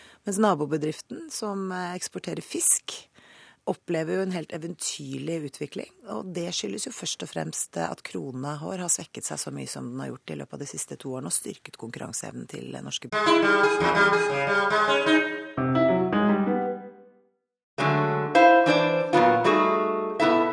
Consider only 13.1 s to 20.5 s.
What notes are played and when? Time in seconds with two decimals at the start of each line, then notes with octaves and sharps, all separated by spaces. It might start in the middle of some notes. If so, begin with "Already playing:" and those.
13.12 G#3
13.26 E4
13.42 G3
13.63 G#4
13.80 E2
13.95 G3
14.13 G#4
14.30 C#3
14.47 G3
14.70 G#3
14.88 C#4
15.06 D#4
15.57 C3
15.75 E4
15.89 F#3
16.12 G#3
16.29 G3
16.47 B3
17.78 D3 F#3 G#3 A3
18.35 E4 C5 F5
18.66 E3 D4 C5 D5
19.13 A#2 F#3 B3 F4
19.44 G3 A3 D#4 F#4 G#4
20.20 B2 B3 E4 A4 E5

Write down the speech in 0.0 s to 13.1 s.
Mens nabobedriften, som eksporterer fisk, opplever jo en helt eventyrlig utvikling. Og det skyldes jo først og fremst at krona har svekket seg så mye som den har gjort i løpet av de siste to årene, og styrket konkurranseevnen til norske